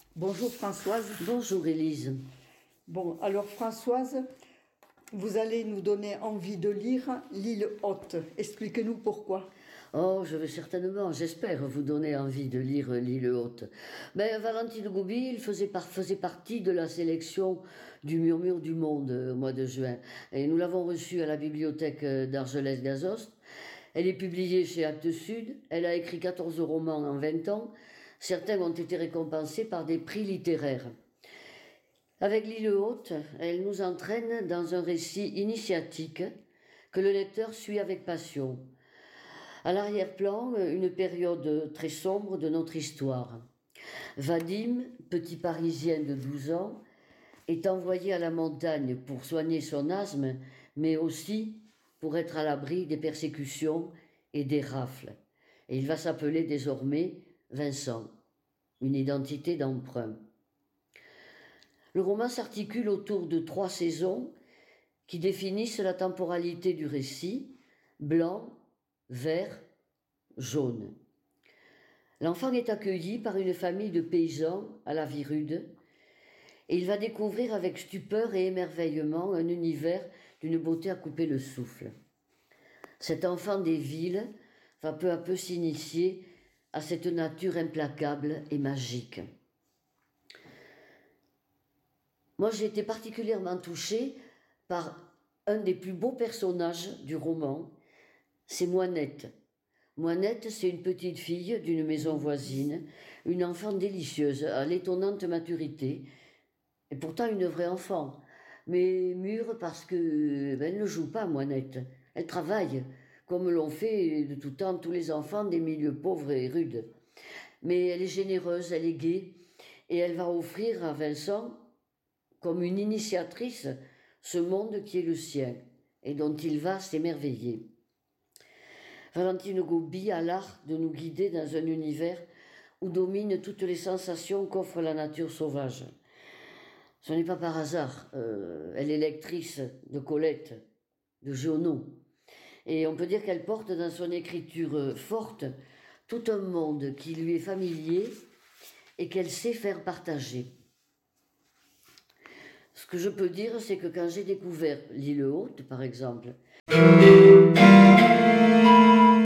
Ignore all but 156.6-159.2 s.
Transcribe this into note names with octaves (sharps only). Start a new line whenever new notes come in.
E3 F#3 A#4
G4
G3 A#3 F4 F5
A3 A#3 F5
B5